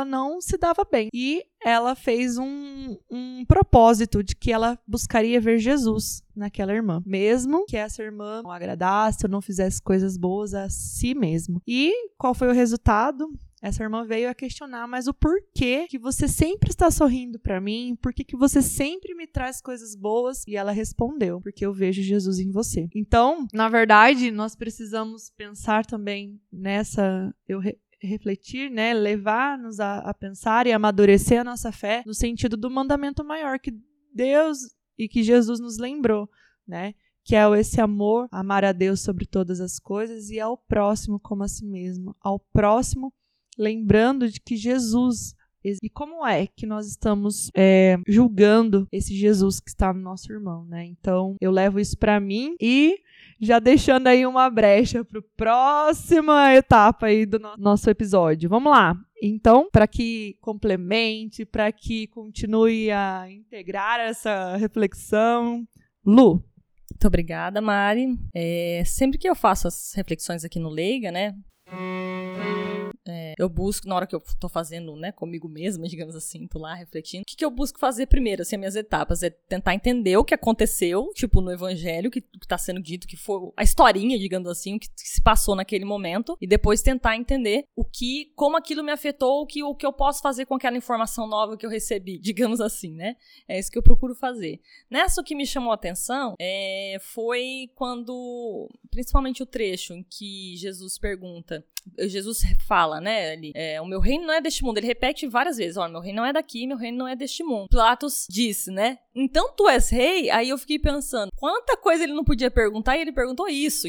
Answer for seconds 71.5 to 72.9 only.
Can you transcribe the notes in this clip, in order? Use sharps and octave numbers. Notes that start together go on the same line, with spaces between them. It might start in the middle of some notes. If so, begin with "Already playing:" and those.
F#3
F#3 G#3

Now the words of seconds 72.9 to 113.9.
É, eu busco, na hora que eu tô fazendo, né, comigo mesma, digamos assim, tô lá refletindo, o que, que eu busco fazer primeiro, assim, as minhas etapas? É tentar entender o que aconteceu, tipo, no evangelho, que, que tá sendo dito, que foi a historinha, digamos assim, o que, que, se passou naquele momento, e depois tentar entender o que, como aquilo me afetou, o que, o que eu posso fazer com aquela informação nova que eu recebi, digamos assim, né? É isso que eu procuro fazer. Nessa, o que me chamou a atenção é, foi quando, principalmente o trecho em que Jesus pergunta, Jesus fala, né? Ele, é, o meu reino não é deste mundo. Ele repete várias vezes: olha, meu reino não é daqui, meu reino não é deste mundo. Pilatos disse, né? Então tu és rei? Aí eu fiquei pensando, quanta coisa ele não podia perguntar e ele perguntou isso.